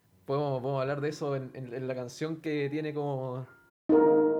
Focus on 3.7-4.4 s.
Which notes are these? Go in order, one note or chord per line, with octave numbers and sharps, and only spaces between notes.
D#4 A#4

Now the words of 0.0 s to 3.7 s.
podemos, podemos hablar de eso en, en- en la canción que tiene como